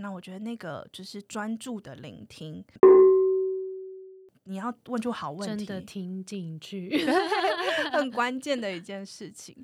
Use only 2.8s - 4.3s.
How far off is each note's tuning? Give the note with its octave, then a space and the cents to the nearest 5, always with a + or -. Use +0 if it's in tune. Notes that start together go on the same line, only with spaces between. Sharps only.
F#4 +40